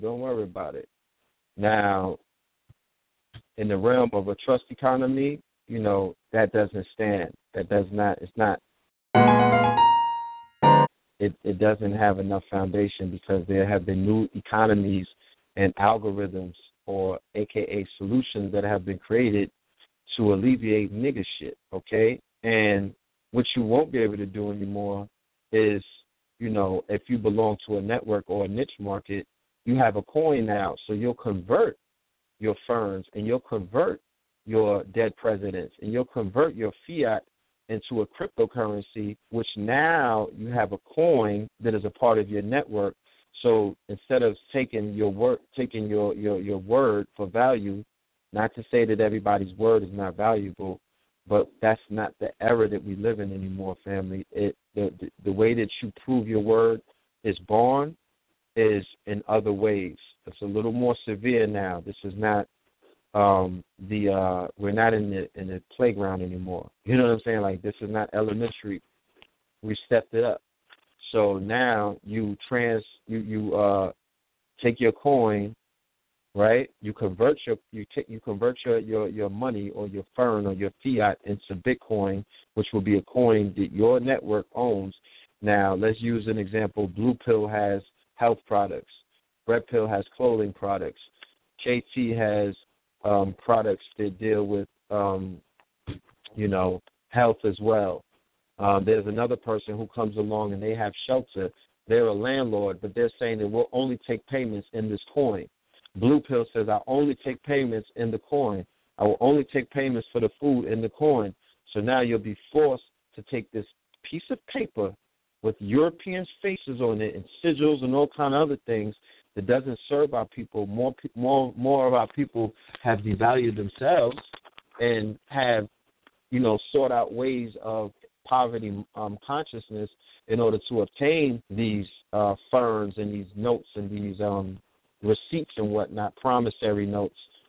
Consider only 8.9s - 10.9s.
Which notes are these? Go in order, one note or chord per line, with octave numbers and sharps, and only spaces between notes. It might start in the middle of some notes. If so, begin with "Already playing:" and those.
A#2 G#3 B3 F#5
G#5
F#5
F5
G#5
A#5
D3 F3 G#3 B3 D4 A#5